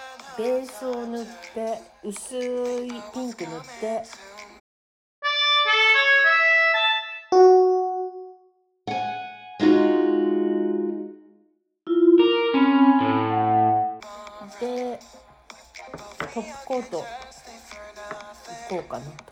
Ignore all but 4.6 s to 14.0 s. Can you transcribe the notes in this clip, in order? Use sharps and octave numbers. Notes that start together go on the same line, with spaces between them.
D5
A4
C#5
E5
A5
F#4
F#5 G#5
G#3 D#4 F4 F#4
E4 F4
A#4 D6
C4 C#4 G#5 B5
A2
F#5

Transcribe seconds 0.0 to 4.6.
ベースを塗って薄いピンク塗って